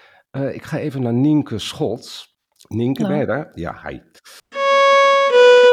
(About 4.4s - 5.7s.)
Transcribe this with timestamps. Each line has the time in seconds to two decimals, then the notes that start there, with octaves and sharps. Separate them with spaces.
4.56 C#5
5.32 B4